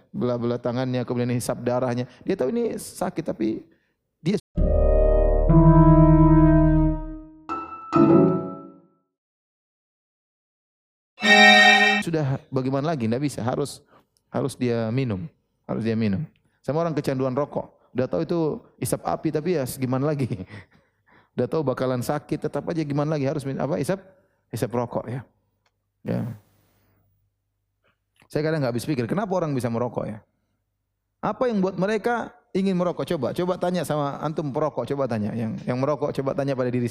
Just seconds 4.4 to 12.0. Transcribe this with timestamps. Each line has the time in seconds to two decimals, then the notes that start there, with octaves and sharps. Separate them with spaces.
4.58 D1 D#2 B3 D5 D#5
5.49 D#3 E3 D#4 E4
7.49 E6
7.93 A2 D3 E4 D#6 E6
8.08 E3 F#3 G3 C#4
11.23 G#3 F#5 G5 E6 A#6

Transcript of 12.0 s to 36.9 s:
sudah bagaimana lagi? Tidak bisa, harus harus dia minum, harus dia minum. Sama orang kecanduan rokok, udah tahu itu hisap api, tapi ya gimana lagi? Udah tahu bakalan sakit, tetap aja gimana lagi harus minum apa? Isap isap rokok ya. Ya. Saya kadang nggak habis pikir, kenapa orang bisa merokok ya? Apa yang buat mereka ingin merokok? Coba, coba tanya sama antum perokok, coba tanya. Yang yang merokok coba tanya pada diri